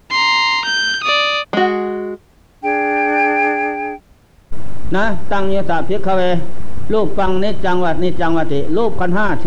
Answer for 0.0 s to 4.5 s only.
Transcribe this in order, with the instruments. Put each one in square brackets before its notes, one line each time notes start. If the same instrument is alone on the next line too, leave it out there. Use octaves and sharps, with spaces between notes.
[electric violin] A#5 C6
G6
D5 D#6
[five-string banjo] G#3 F#4
[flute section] D4 G#4 G5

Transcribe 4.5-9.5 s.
นะ ตั้งยศพิกเวรูปฟังนิจังวัดนิจังวัติรูปขันห้า